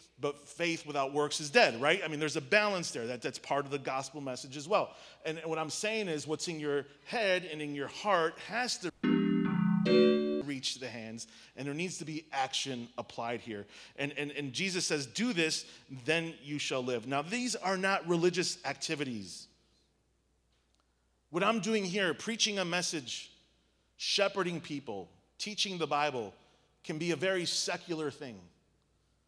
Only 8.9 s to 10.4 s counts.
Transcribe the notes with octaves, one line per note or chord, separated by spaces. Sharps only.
F3 G#3 B3 D4 G4
D3 F3 G#3
A3 D4 F#4 B4 D5